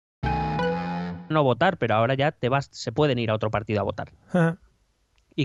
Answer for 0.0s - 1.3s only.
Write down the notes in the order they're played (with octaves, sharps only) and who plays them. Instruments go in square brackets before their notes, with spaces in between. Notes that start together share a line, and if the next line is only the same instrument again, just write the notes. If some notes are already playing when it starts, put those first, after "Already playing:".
[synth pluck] C2 G5 [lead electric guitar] D#3 A3 [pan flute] G#5
[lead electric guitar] F2 [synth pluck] B4 F#6